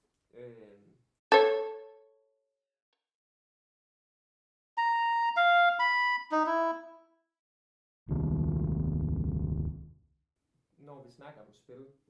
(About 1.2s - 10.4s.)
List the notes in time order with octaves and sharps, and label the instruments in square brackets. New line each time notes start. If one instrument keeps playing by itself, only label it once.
[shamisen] A4 C#5
[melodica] A#5
F5
B5
D#4
E4
[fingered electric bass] D#1 C2 D#3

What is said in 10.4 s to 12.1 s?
når vi snakker om spil,